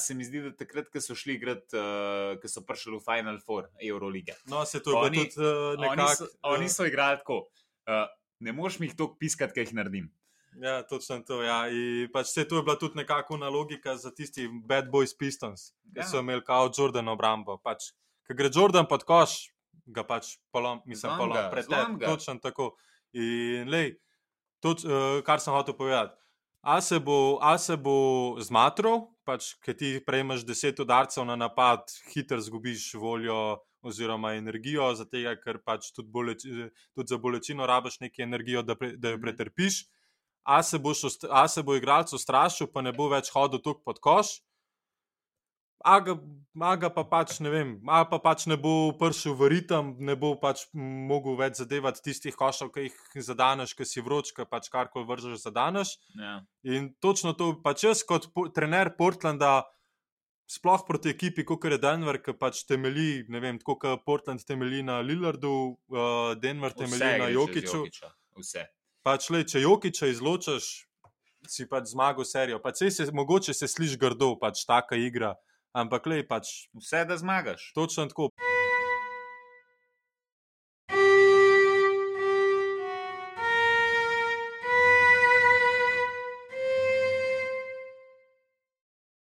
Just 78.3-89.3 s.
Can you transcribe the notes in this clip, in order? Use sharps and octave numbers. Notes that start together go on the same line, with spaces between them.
B4
G4
G4
F#4
A#4
B4
C5